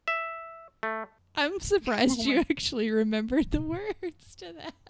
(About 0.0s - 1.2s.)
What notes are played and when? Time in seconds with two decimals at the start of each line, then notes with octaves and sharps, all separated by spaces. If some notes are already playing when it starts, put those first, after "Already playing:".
0.08 E5
0.83 A3